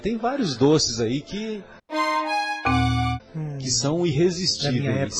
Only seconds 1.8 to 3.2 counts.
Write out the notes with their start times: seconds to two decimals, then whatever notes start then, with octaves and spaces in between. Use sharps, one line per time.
1.92 D#4 C6
2.27 G#5
2.65 D#2 A#2 C4 F#5 D6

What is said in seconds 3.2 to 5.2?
Hum, que são na minha época, irresistíveis.